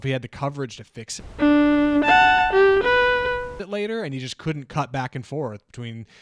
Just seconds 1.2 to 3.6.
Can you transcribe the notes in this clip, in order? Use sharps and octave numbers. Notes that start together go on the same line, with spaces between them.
D4
F#5 A5
G4
B4